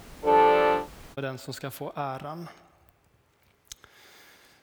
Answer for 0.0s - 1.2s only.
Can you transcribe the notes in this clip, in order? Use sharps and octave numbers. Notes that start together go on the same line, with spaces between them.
F3 G3 D4 A4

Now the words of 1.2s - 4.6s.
är den som ska få äran.